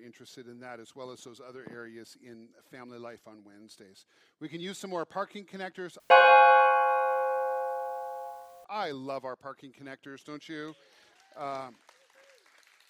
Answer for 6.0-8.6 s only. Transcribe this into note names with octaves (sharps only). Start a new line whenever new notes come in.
C5 F5 G#5 C#6 F#6